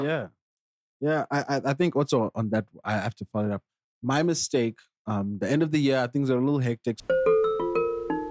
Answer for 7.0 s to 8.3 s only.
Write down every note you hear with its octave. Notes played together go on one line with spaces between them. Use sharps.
C5
A4
E6
F4
A#4
D#4